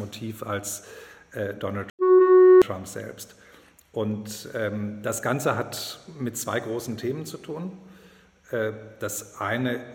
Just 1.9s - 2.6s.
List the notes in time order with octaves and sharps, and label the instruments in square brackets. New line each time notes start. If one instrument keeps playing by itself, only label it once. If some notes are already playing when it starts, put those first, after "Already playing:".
[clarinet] F#4
F#4